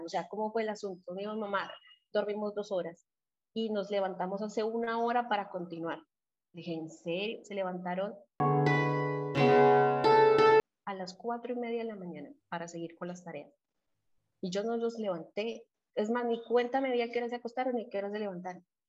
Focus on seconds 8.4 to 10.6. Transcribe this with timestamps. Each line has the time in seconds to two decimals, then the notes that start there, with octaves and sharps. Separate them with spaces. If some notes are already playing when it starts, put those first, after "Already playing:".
Already playing: D3 G#3 B3 C#5
8.66 B4
9.35 C#3 G#3 B3
10.04 A4
10.38 A4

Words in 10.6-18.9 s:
a las cuatro y media de la mañana para seguir con las tareas. Y yo no los levanté. Es más, ni cuenta me di que se acostaron ni qué horas se levantaron,